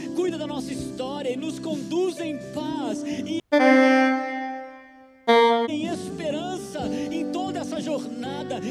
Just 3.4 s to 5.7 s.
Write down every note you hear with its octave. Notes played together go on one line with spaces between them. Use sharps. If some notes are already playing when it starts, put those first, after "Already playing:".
D4
C4
A#3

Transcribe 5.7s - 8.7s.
em esperança em toda essa jornada.